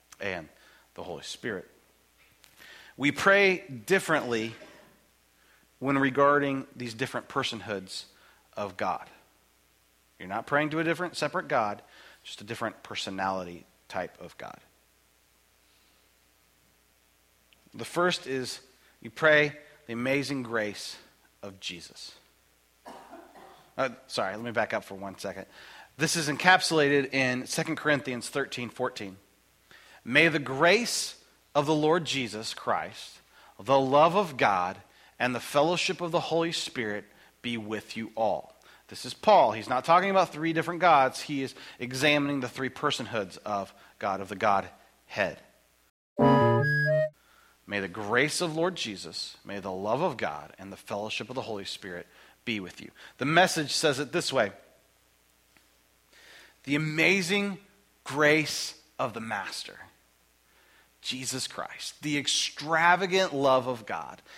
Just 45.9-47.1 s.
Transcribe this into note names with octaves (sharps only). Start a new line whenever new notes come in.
C#3 A#3 C4 G#4 D5 B5
A#2
D3 G#6
D#5